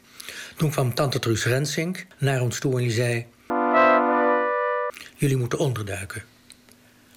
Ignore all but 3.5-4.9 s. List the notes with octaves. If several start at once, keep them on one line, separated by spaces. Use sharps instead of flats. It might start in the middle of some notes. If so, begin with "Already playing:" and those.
Already playing: B3 D4 F4
C5 E5
B4 D5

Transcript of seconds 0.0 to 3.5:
Toen kwam tante Truus Rensink naar ons toe en die zei: